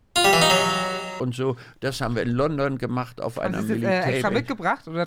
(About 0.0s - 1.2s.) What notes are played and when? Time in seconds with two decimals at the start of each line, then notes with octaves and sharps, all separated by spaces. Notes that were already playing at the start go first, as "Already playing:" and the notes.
0.16 F4
0.24 G3
0.33 E3
0.42 D#4
0.50 F#3